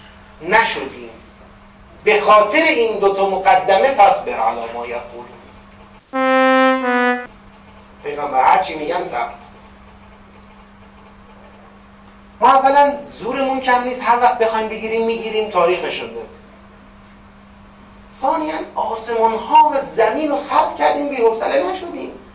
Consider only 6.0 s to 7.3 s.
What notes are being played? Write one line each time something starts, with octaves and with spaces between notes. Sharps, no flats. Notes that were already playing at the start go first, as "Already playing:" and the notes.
C4
B3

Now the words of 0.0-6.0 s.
نشدیم. به خاطر این دوتا مقدمه فصبر علی ما یقول.